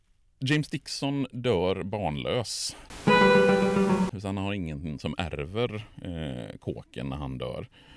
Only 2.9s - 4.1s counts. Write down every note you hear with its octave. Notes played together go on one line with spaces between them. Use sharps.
G#3 B4
G3
G3
G3
G3
G3
F#3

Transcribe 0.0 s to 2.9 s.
James Dixon dör barnlös.